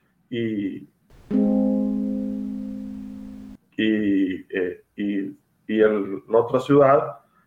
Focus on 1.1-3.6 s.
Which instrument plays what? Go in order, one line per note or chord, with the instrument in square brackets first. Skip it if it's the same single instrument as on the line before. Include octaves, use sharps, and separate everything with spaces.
[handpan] G#3 C4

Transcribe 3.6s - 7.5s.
y, eh, y, el, la otra ciudad.